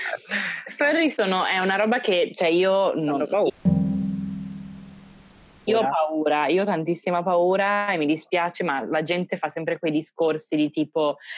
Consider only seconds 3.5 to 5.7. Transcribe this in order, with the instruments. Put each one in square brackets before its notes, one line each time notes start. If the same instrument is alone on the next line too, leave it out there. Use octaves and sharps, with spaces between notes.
[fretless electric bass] F2 D#3 F3 G3